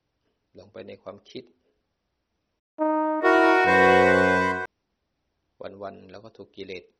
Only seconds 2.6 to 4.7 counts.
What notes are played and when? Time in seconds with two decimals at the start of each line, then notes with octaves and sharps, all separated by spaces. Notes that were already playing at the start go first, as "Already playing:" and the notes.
2.80 D#4
3.23 E4 F#4 A#4
3.66 F#2 B4 C5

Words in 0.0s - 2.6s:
หลงไปในความคิด